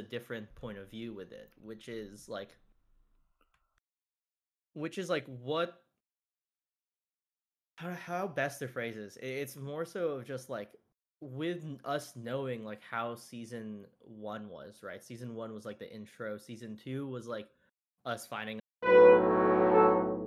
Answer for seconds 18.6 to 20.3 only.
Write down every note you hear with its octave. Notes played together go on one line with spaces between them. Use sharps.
B1 A2 F#3 B4
A4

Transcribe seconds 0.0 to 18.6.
different point of view with it, which is like, which is like what. How, best to phrase this? It's more so of just like with us knowing like how season one was, right? Season one was like the intro. Season two was like us finding